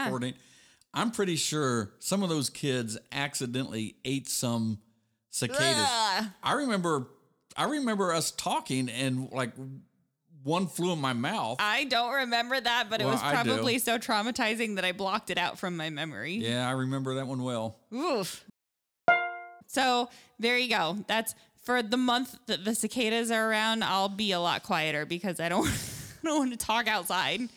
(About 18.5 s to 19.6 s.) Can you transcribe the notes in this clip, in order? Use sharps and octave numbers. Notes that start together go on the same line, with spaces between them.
F5